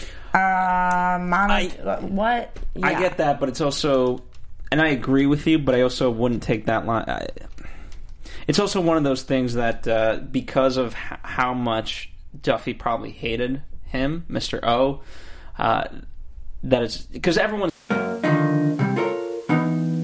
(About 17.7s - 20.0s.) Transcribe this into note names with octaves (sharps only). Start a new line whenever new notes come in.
F#2 A#3
D3 D#3 F3 A#3 D#4
C3 G3
F4 A4 A#4 C#5
E3 B3 D#4